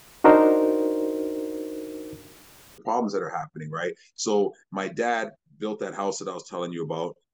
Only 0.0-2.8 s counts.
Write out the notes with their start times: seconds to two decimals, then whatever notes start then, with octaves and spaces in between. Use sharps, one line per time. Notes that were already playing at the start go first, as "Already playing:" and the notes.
0.24 D4 D#4 F#4 A#4 C5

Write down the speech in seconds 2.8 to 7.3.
problems that are happening, right? So my dad built that house that I was telling you about.